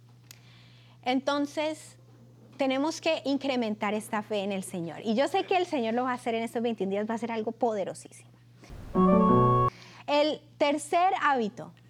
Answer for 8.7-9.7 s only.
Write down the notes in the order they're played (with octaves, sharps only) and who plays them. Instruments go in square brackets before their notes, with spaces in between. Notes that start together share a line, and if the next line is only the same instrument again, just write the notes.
[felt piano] F#3 [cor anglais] C#5
[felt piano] A3 [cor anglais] D5
[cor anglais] C#5
[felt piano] B2